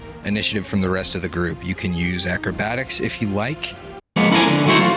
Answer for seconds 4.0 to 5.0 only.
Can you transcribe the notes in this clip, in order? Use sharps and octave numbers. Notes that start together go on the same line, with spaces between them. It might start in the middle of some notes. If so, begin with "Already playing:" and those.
F3 G#3 A#3 B3
C#4 E4 A4 A#4 G#5
D3
D#3 F#3 A3 E4 F#4 C5
F4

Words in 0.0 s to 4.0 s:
initiative from the rest of the group. You can use acrobatics if you like,